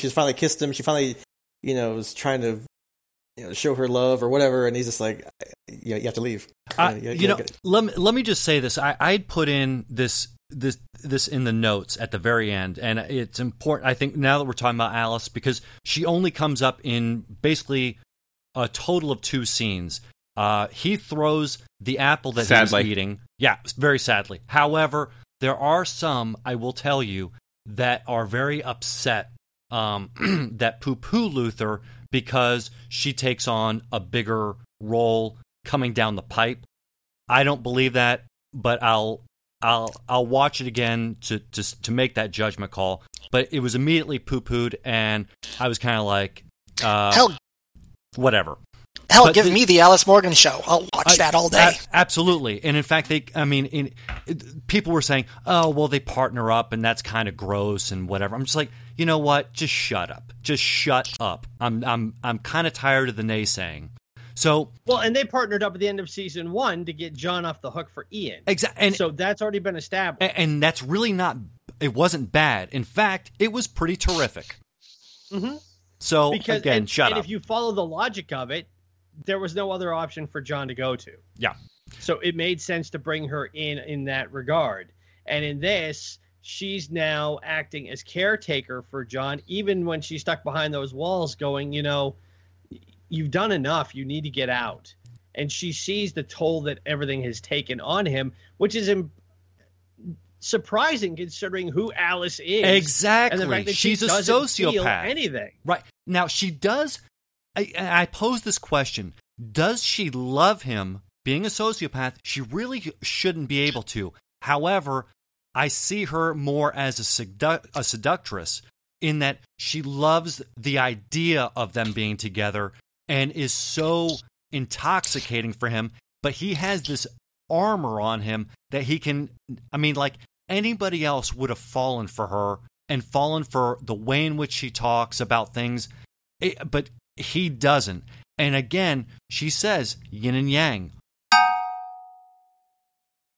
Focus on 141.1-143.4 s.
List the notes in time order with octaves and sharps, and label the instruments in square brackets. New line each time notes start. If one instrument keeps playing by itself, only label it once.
[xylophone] F#5 G#5 A#5 D#6 G6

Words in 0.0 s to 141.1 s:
She's finally kissed him. She finally, you know, was trying to you know show her love or whatever, and he's just like, yeah, you have to leave. I, Yeah, you know, let me, let me just say this. I, I'd put in this this this in the notes at the very end, and it's important. I think now that we're talking about Alice, because she only comes up in basically a total of two scenes. Uh, he throws the apple that Sadly. he's eating. Yeah, very sadly. However, there are some I will tell you that are very upset um, that poo poo Luther because she takes on a bigger role coming down the pipe. I don't believe that, but I'll I'll I'll watch it again to to to make that judgment call. But it was immediately poo pooed, and I was kind of like, uh, Hell, whatever. hell, but give the- me the Alice Morgan show. I'll watch I- that all day. a- absolutely. And in fact, they, I mean, in, it, people were saying, oh, well, they partner up and that's kind of gross and whatever. I'm just like, you know what? Just shut up. Just shut up. I'm, I'm, I'm kind of tired of the naysaying. So, Well, and they partnered up at the end of season one to get John off the hook for Ian. exactly. And, so that's already been established. and, and that's really not, it wasn't bad. In fact, it was pretty terrific. Mhm. So, because again, and, shut and up. if you follow the logic of it, there was no other option for John to go to. Yeah. So it made sense to bring her in in that regard. And in this, she's now acting as caretaker for John, even when she's stuck behind those walls, going, you know, you've done enough. You need to get out. And she sees the toll that everything has taken on him, which is im- surprising considering who Alice is. Exactly. And the fact that She's she a sociopath. anything. Right. Now, she does. I, I pose this question Does she love him being a sociopath? She really shouldn't be able to. However, I see her more as a, sedu- a seductress in that she loves the idea of them being together and is so intoxicating for him. But he has this armor on him that he can. I mean, like anybody else would have fallen for her and fallen for the way in which she talks about things, It- but he doesn't. And again, she says yin and yang.